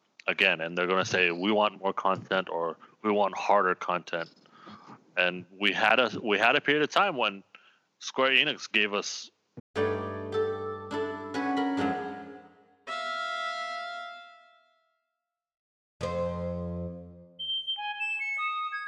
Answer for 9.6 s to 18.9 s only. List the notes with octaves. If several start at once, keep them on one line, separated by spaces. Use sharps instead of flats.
G2 A3 D#4 C#5 D5 G5
G4 A4
D4 E4 A4
C#4 F#4 B4 C#5
A#4 B5
F#2 F3 F#3 G#3 D4
E5 F5
F2 C5
G7
G#5
E7
C#7
D#6
G#6